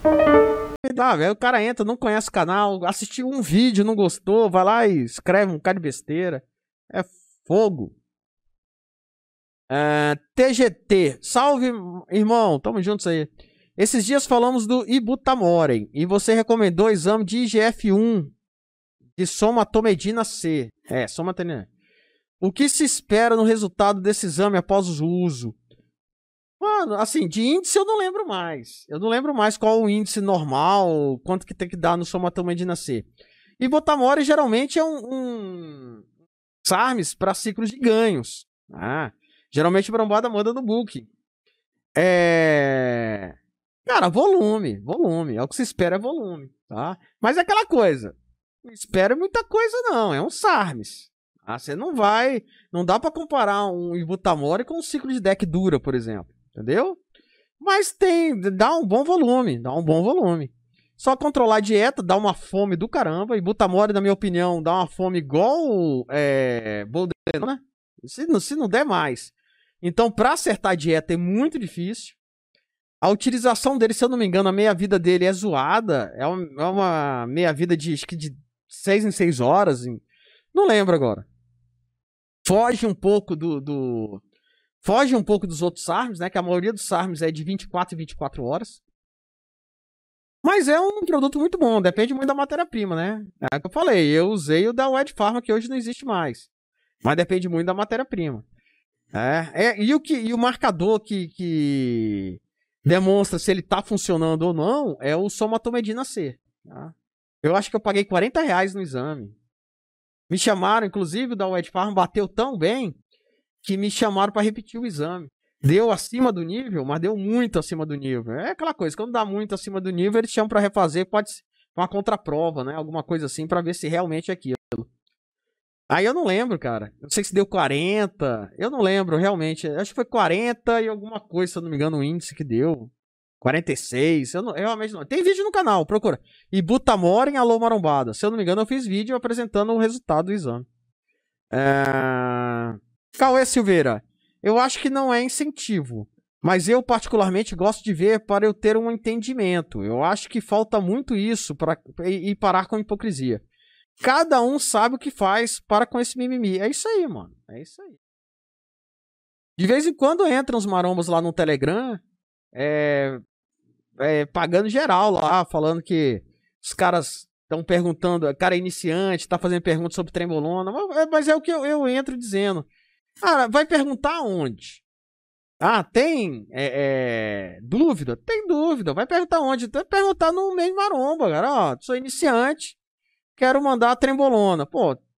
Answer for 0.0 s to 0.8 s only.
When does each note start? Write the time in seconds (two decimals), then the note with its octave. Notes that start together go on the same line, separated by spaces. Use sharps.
0.05 D#4
0.12 D5
0.19 D#5
0.26 D4
0.34 A4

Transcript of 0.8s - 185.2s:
dá, velho. O cara entra, não conhece o canal, assistiu um vídeo, não gostou, vai lá e escreve um cara de besteira. É fogo. É, TGT, salve irmão, tamo juntos aí. Esses dias falamos do Ibutamorem e você recomendou o exame de IGF-1 de somatomedina C. É, somatomedina. O que se espera no resultado desse exame após o uso? Mano, assim, de índice eu não lembro mais. Eu não lembro mais qual o índice normal, quanto que tem que dar no somatomedina C. E Botamore geralmente é um, um SARMs para ciclos de ganhos. Ah, geralmente Brambada manda no book. É... Cara, volume, volume. É o que se espera é volume, tá? Mas é aquela coisa. Não espera muita coisa não, é um SARMs. Ah, você não vai. Não dá para comparar um Ibutamori com um ciclo de deck dura, por exemplo. Entendeu? Mas tem. Dá um bom volume. Dá um bom volume. Só controlar a dieta dá uma fome do caramba. E Butamori, na minha opinião, dá uma fome igual é, Bolderona. Né? Se, se não der mais. Então, para acertar a dieta é muito difícil. A utilização dele, se eu não me engano, a meia-vida dele é zoada. É uma, é uma meia-vida de, acho que de 6 em 6 horas. Não lembro agora foge um pouco do, do, foge um pouco dos outros SARMs, né? Que a maioria dos SARMs é de 24 e 24 horas. Mas é um produto muito bom, depende muito da matéria-prima, né? É o que eu falei, eu usei o da Wed Pharma, que hoje não existe mais. Mas depende muito da matéria-prima. É, é, e, o que, e o marcador que, que demonstra se ele tá funcionando ou não é o somatomedina C. Tá? Eu acho que eu paguei 40 reais no exame. Me chamaram, inclusive, da Wed Farm bateu tão bem que me chamaram para repetir o exame. Deu acima do nível, mas deu muito acima do nível. É aquela coisa, quando dá muito acima do nível, eles chamam para refazer, pode ser uma contraprova, né? Alguma coisa assim, para ver se realmente é aquilo. Aí eu não lembro, cara. Não sei se deu 40. Eu não lembro, realmente. Acho que foi 40 e alguma coisa, se eu não me engano, o índice que deu. 46, eu, não, eu realmente não. Tem vídeo no canal, procura. E Butamora em Alô Marombada. Se eu não me engano, eu fiz vídeo apresentando o resultado do exame. É... Cauê Silveira, eu acho que não é incentivo. Mas eu, particularmente, gosto de ver para eu ter um entendimento. Eu acho que falta muito isso para e, parar com a hipocrisia. Cada um sabe o que faz para com esse mimimi. É isso aí, mano. É isso aí. De vez em quando entram os marombos lá no Telegram, é, é, pagando geral lá, falando que os caras estão perguntando, cara é iniciante, tá fazendo perguntas sobre trembolona, mas, mas é o que eu, eu entro dizendo. Cara, vai perguntar onde? Ah, tem é, é, dúvida? Tem dúvida. Vai perguntar onde? Vai perguntar no meio maromba, cara. Ó, sou iniciante, quero mandar a trembolona. Pô,